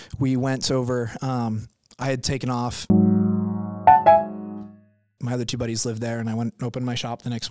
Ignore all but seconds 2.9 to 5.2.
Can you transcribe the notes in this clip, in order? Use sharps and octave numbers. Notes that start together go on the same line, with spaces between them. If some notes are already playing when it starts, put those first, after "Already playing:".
Already playing: G#2 F#3
F#5 A5
E5 G#5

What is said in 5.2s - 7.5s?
My other two buddies lived there, and I went and opened my shop the next